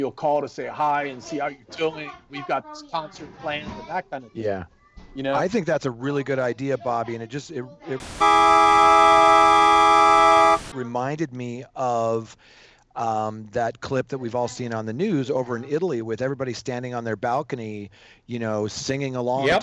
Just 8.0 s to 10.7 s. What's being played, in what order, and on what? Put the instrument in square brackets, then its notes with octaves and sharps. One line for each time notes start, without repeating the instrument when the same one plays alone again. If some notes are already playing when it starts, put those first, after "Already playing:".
[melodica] E4 G#4 E5 D6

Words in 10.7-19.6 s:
reminded me of um, that clip that we've all seen on the news over in Italy with everybody standing on their balcony, you know, singing along Yep.